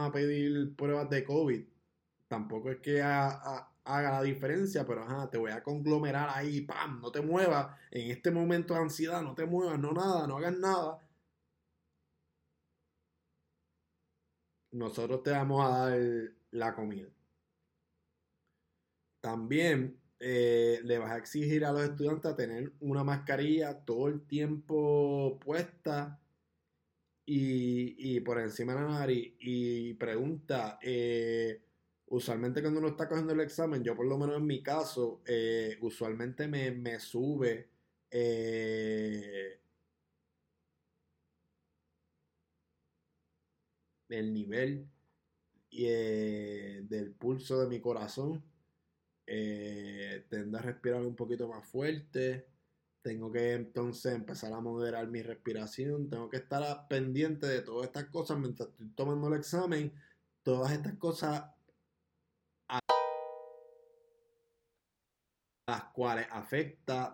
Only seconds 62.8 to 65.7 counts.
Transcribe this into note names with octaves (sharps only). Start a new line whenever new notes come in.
A#4 B4 D#5 G5